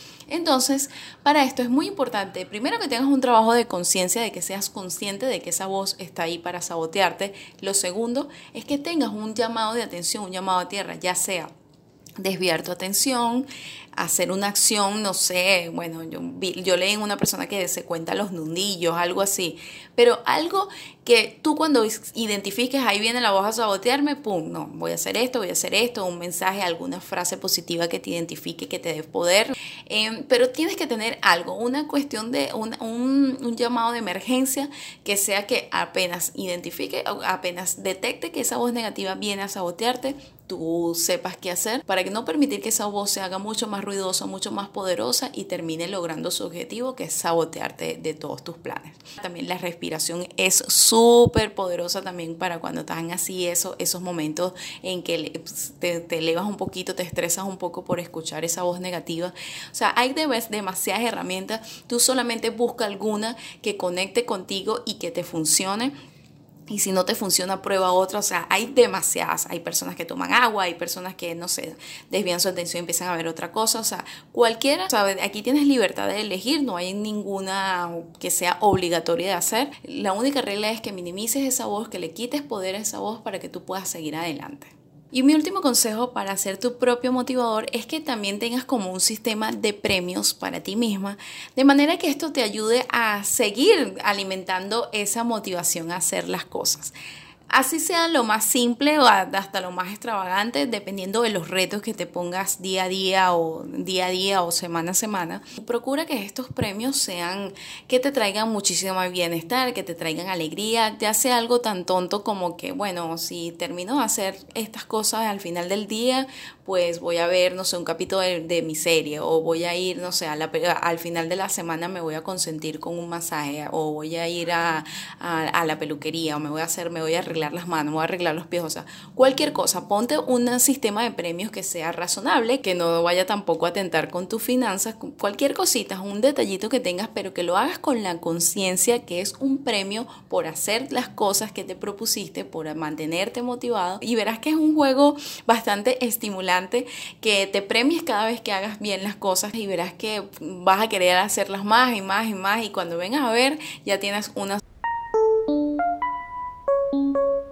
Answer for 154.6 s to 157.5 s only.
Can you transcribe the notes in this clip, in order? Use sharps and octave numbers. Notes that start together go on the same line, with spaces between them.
A#5
A4
D4
F5
B5
C#5
C#4
C#5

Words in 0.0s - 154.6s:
Entonces, para esto es muy importante, primero que tengas un trabajo de conciencia, de que seas consciente de que esa voz está ahí para sabotearte. Lo segundo es que tengas un llamado de atención, un llamado a tierra, ya sea desviar tu atención, hacer una acción, no sé, bueno, yo, yo leí en una persona que se cuenta los nudillos, algo así, pero algo que tú cuando identifiques, ahí viene la voz a sabotearme, pum, no, voy a hacer esto, voy a hacer esto, un mensaje, alguna frase positiva que te identifique, que te dé poder, em, pero tienes que tener algo, una cuestión de un, un, un llamado de emergencia que sea que apenas identifique, apenas detecte que esa voz negativa viene a sabotearte, tú sepas qué hacer para que no permitir que esa voz se haga mucho más ruidosa, mucho más poderosa y termine logrando su objetivo que es sabotearte de todos tus planes. También la respiración es súper poderosa también para cuando están así eso, esos momentos en que te, te, elevas un poquito, te estresas un poco por escuchar esa voz negativa. O sea, hay demasiadas herramientas, tú solamente busca alguna que conecte contigo y que te funcione y si no te funciona, prueba otra. O sea, hay demasiadas. Hay personas que toman agua, hay personas que, no sé, desvían su atención y empiezan a ver otra cosa. O sea, cualquiera, ¿sabes? Aquí tienes libertad de elegir, no hay ninguna que sea obligatoria de hacer. La única regla es que minimices esa voz, que le quites poder a esa voz para que tú puedas seguir adelante. Y mi último consejo para ser tu propio motivador es que también tengas como un sistema de premios para ti misma, de manera que esto te ayude a seguir alimentando esa motivación a hacer las cosas. Así sea lo más simple o hasta lo más extravagante, dependiendo de los retos que te pongas día a día o día a día o semana a semana. Procura que estos premios sean que te traigan muchísimo bienestar, que te traigan alegría, ya sea algo tan tonto como que, bueno, si termino de hacer estas cosas al final del día, pues voy a ver, no sé, un capítulo de, mi serie o voy a ir, no sé, a la, al final de la semana me voy a consentir con un masaje o voy a ir a, a, la peluquería o me voy a hacer, me voy a arreglar las manos, me voy a arreglar los pies, o sea, cualquier cosa, ponte un sistema de premios que sea razonable, que no vaya tampoco a atentar con tus finanzas, cualquier cosita, un detallito que tengas, pero que lo hagas con la conciencia que es un premio por hacer las cosas que te propusiste, por mantenerte motivado y verás que es un juego bastante estimulante que te premies cada vez que hagas bien las cosas y verás que vas a querer hacerlas más y más y más y cuando vengas a ver ya tienes una